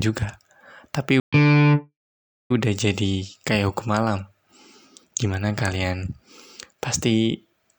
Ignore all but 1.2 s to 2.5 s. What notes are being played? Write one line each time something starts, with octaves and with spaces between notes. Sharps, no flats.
D3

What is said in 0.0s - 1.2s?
juga, tapi